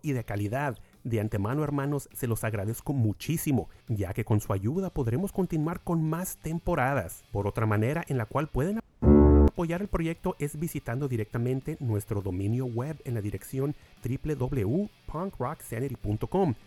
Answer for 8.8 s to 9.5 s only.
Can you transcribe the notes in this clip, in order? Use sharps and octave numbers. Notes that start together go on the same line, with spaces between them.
D2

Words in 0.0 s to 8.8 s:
y de calidad. De antemano, hermanos, se los agradezco muchísimo, ya que con su ayuda podremos continuar con más temporadas. Por otra manera en la cual pueden